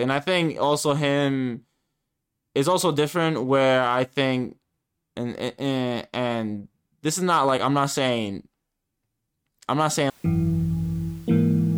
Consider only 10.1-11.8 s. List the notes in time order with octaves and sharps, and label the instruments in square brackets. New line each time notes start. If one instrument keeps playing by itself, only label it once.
[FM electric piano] G#1 F#2 E3
G#2 E3 A#3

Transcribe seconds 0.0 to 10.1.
and I think also him is also different. Where I think, and and and this is not like I'm not saying, I'm not saying